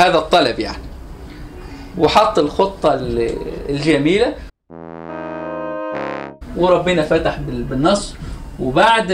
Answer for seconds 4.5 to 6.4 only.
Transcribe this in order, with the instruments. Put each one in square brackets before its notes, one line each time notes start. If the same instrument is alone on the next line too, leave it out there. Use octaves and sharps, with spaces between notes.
[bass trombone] E2
[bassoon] D#4
[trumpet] C5
[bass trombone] C#2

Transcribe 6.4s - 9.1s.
وربنا فتح بال- بالنصر. وبعد